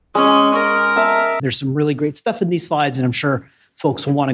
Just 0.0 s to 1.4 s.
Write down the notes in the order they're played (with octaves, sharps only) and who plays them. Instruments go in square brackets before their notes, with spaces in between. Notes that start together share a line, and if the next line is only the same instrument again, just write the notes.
[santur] G#3 [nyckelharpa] C#4
[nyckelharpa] A#4
[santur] E5 A5 A#5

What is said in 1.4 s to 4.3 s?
There's some really great stuff in these slides, and I'm sure folks will want to